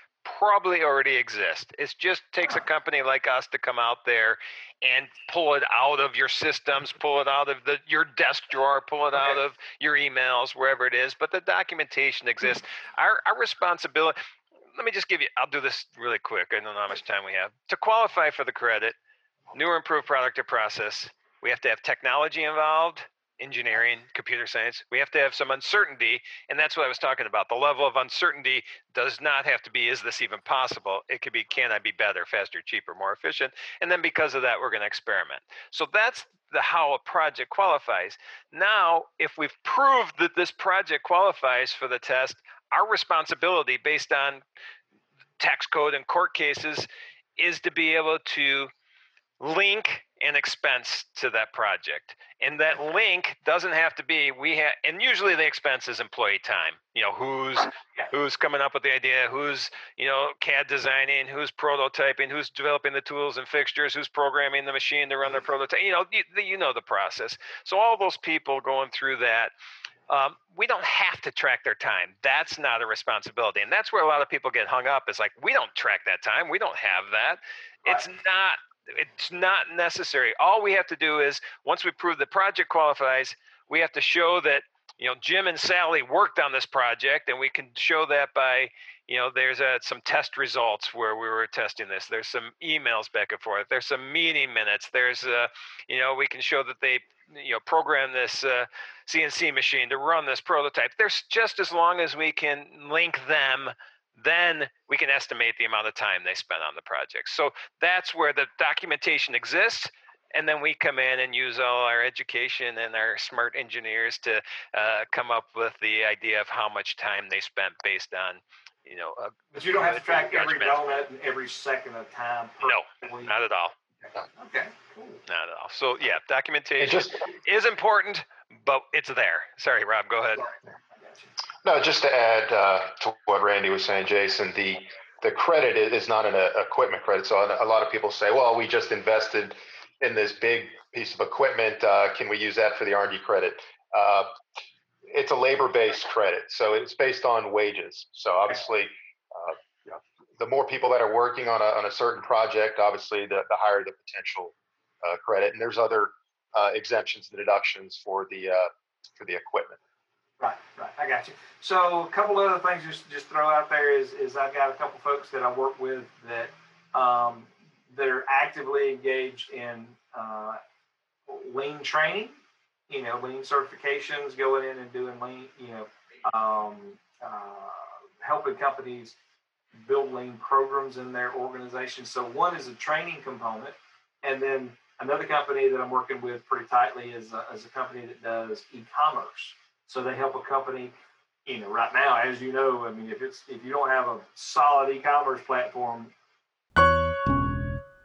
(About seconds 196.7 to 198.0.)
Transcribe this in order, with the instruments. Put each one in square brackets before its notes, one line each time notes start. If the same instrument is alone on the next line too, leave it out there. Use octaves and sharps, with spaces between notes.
[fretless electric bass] E2 [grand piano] C#5 C#6 F#6
[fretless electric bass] E1 C#2 C#4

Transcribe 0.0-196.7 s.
probably already exists. It just takes a company like us to come out there and pull it out of your systems, pull it out of the your desk drawer, pull it out Okay. of your emails, wherever it is. But the documentation exists. Mm-hmm. Our our responsibility. Let me just give you. I'll do this really quick. I don't know how much time we have to qualify for the credit. Newer improved product or process. We have to have technology involved engineering, computer science. We have to have some uncertainty, and that's what I was talking about. The level of uncertainty does not have to be is this even possible? It could be can I be better, faster, cheaper, more efficient? And then because of that, we're going to experiment. So that's the how a project qualifies. Now, if we've proved that this project qualifies for the test, our responsibility based on tax code and court cases is to be able to link an expense to that project. And that link doesn't have to be we have and usually the expense is employee time. You know who's who's coming up with the idea who's you know cad designing who's prototyping who's developing the tools and fixtures who's programming the machine to run the mm. prototype you know you, you know the process. So all those people going through that um, we don't have to track their time that's not a responsibility and that's where a lot of people get hung up is like we don't track that time we don't have that it's not it's not necessary. All we have to do is once we prove the project qualifies, we have to show that you know Jim and Sally worked on this project, and we can show that by you know there's uh some test results where we were testing this. There's some emails back and forth. There's some meeting minutes. There's a, you know we can show that they you know program this uh, CNC machine to run this prototype. There's just as long as we can link them then we can estimate the amount of time they spent on the project. So that's where the documentation exists. And then we come in and use all our education and our smart engineers to uh, come up with the idea of how much time they spent based on, you know, a, But you don't have to track every donut and every second of time. No, not at all. Okay, cool. Not at all. So yeah, documentation just, is important, but it's there. Sorry, Rob. Go ahead. No, just to add uh, to what Randy was saying, Jason, the the credit is not an uh, equipment credit. So a lot of people say, well, we just invested in this big piece of equipment. Uh, can we use that for the R&D credit? Uh, it's a labor-based credit, so it's based on wages. So obviously, uh, you know, the more people that are working on a, on a certain project, obviously, the, the higher the potential uh, credit. And there's other uh, exemptions and deductions for the for the equipment. Right, right. I got you. So a couple other things just just throw out there is is I've got a couple folks that I work with that um, that are actively engaged in uh, lean training. You know, lean certifications, going in and doing lean. You know, um, uh, helping companies build lean programs in their organization. So one is a training component, and then another company that I'm working with pretty tightly is a, is a company that does e-commerce. So they help a company, you know, right now, as you know, I mean, if it's if you don't have a solid e-commerce platform